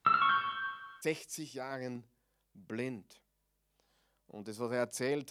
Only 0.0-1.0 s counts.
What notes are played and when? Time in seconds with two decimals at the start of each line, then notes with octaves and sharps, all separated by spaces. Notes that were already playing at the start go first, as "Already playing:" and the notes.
0.06 E6
0.14 F6
0.22 C#6
0.29 G6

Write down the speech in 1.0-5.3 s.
60 Jahren blind. Und das, was er erzählt